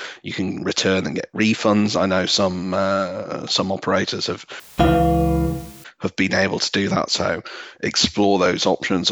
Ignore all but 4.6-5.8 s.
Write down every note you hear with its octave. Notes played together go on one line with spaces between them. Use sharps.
C#2 E3 F5